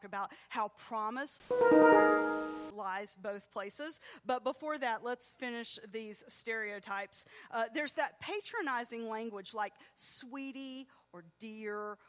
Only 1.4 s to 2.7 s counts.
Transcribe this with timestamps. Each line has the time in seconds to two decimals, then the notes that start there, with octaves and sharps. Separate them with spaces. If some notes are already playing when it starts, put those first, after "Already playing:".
1.51 B4
1.61 A#4
1.71 D#4
1.82 A#4
1.92 G#4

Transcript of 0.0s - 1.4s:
about how promise